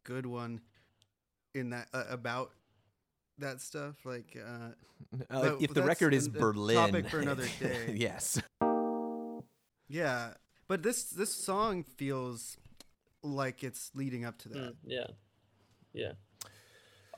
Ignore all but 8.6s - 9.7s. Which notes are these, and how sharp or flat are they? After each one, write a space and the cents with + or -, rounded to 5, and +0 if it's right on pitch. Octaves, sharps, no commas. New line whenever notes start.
A#3 +0 D#4 +0 G4 +0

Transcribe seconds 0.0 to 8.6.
good one, in that uh, about that stuff. Like, uh, Uh, if the record is a Berlin, topic for another day. yes,